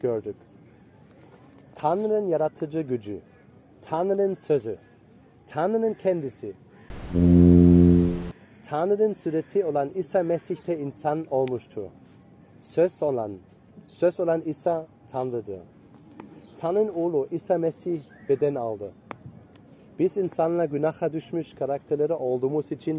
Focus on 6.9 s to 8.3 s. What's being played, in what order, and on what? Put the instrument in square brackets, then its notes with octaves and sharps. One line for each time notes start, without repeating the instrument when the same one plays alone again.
[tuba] F2